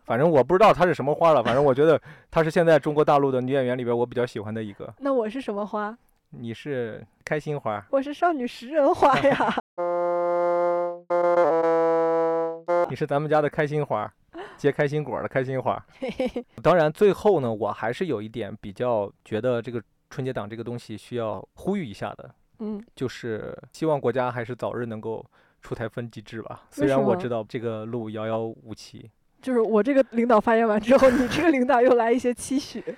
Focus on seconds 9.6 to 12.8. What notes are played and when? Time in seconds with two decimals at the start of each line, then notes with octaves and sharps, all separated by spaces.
9.78 F3
11.10 F3
11.23 F3
11.36 F3
11.45 D3
11.50 E3
11.63 E3
12.68 F3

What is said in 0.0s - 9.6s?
反正我不知道她是什么花了，反正我觉得她是现在中国大陆的女演员里边我比较喜欢的一个。那我是什么花？你是开心花，我是少女食人花呀。